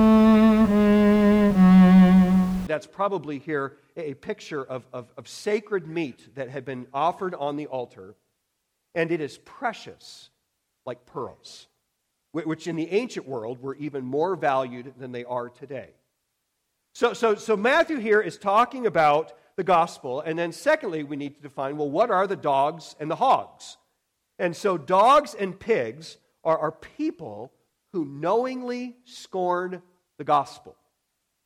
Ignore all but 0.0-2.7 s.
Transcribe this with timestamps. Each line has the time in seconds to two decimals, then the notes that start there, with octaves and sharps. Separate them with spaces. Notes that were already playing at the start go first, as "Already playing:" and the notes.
Already playing: A3
0.69 G#3
1.54 F#3